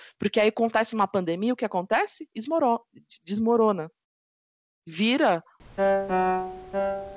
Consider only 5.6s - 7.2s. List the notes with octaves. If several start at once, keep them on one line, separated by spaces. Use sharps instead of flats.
G3
F#3
G3